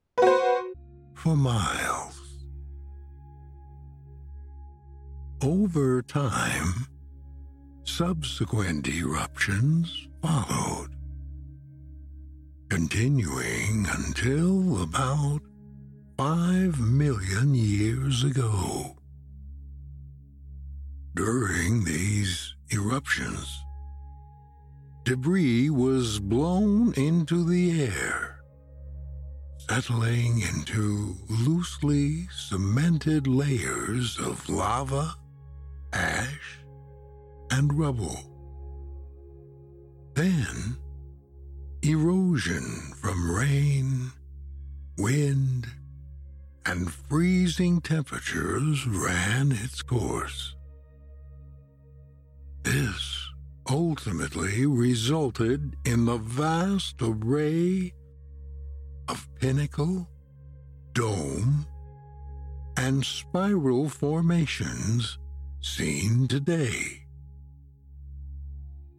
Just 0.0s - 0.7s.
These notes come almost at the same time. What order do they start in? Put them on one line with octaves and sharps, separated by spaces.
B4 F#4 C5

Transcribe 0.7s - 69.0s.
for miles. Over time, subsequent eruptions followed, continuing until about five million years ago. During these eruptions, debris was blown into the air, settling into loosely cemented layers of lava, ash, and rubble. Then, erosion from rain, wind, and freezing temperatures ran its course. This ultimately resulted in the vast array of pinnacle, dome, and spiral formations seen today.